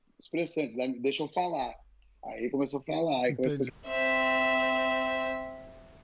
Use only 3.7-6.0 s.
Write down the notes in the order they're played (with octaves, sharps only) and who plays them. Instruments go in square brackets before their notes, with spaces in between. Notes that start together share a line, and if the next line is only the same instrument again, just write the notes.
[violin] C4 E5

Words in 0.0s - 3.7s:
expressante, né? deixa eu falar. Aí começou a falar, aí começou Entendi.